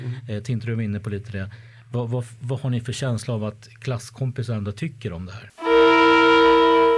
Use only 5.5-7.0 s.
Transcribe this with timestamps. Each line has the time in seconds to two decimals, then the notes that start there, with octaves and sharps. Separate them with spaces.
5.63 E4 A#4